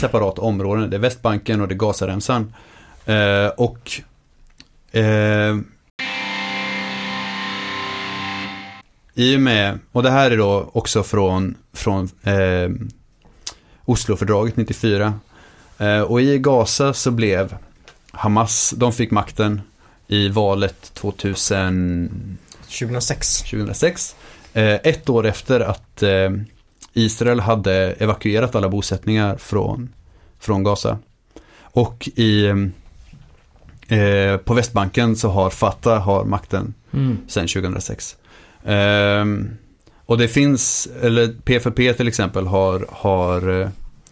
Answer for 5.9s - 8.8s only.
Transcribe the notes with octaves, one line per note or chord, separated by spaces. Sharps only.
G2 C4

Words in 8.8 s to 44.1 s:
i och med, och det här är då också från, från eh, Oslofördraget 94. Eh, och i Gaza så blev Hamas, de fick makten i valet 2000 2006. 2006. Eh, ett år efter att eh, Israel hade evakuerat alla bosättningar från, från Gaza. Och i, eh, på Västbanken så har Fatah har makten Mm. sedan 2006. Ehm, och det finns, eller PFP till exempel har, har eh,